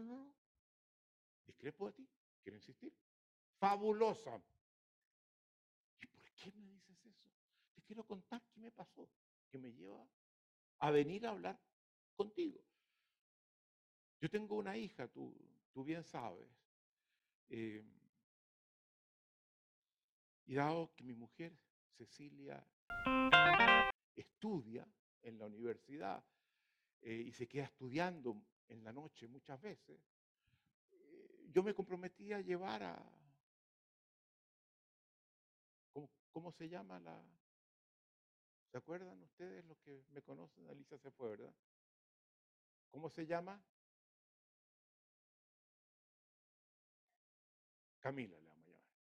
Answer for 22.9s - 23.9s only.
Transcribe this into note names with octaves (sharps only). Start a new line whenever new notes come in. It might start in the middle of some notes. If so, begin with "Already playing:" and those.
Already playing: F5
C4
D#3 C5 F5
F4
G4
G3 A#3 A#4
G4 C5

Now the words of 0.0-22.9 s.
no, discrepo de ti, quiero insistir. Fabulosa. ¿Y por qué me dices eso? Te quiero contar qué me pasó, que me lleva a venir a hablar contigo. Yo tengo una hija, tú, tú bien sabes. Eh, y dado que mi mujer, Cecilia,